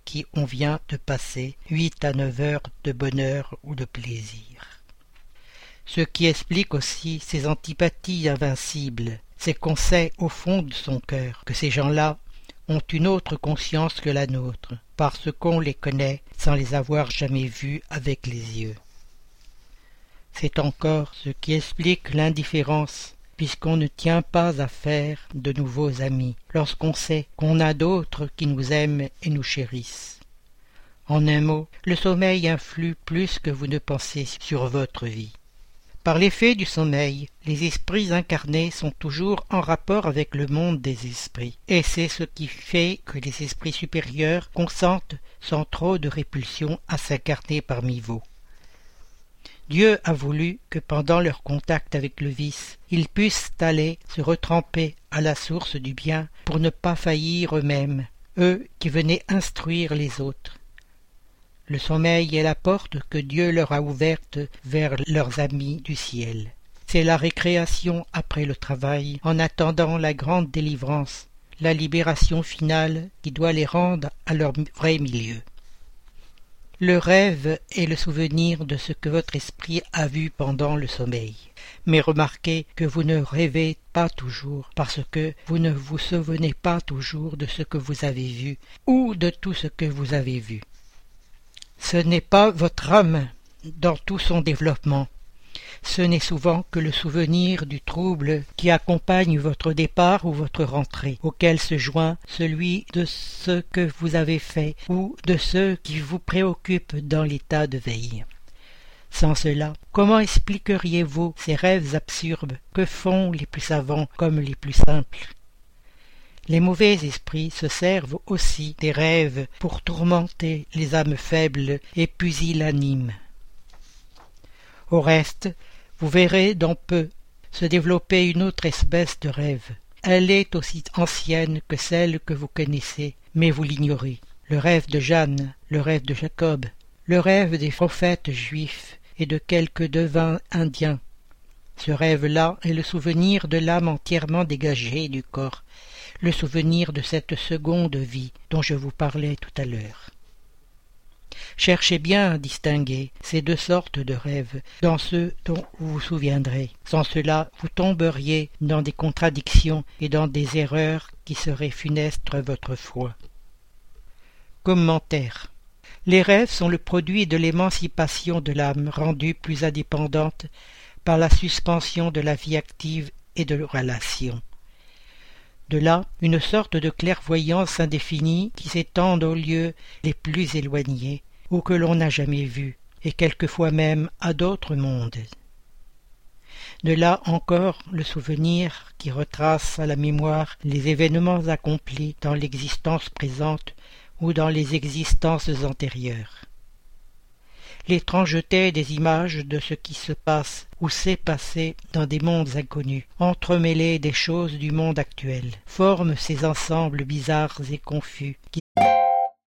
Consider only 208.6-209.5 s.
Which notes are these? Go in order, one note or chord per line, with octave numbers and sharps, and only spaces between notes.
C5 F5 G5